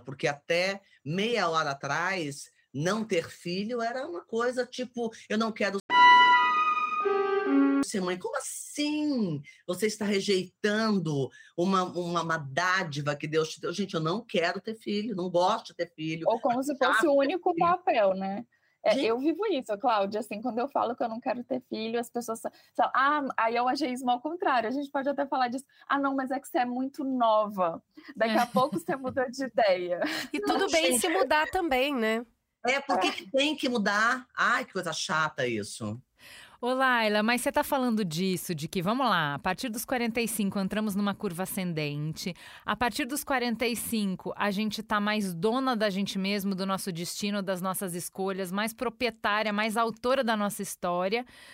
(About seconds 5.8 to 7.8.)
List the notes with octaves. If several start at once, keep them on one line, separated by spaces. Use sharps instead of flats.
B5 F6
D#6
G4 G#4
C#4